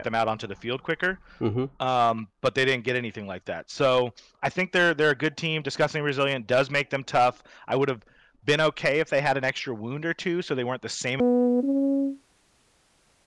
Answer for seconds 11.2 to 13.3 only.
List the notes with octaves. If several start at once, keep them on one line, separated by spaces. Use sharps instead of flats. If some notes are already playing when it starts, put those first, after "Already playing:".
Already playing: B3
C#4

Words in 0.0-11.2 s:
them out onto the field quicker. Mhm. Um, but they didn't get anything like that. So I think they're they're a good team. Disgusting resilient does make them tough. I would have been okay if they had an extra wound or two, so they weren't the same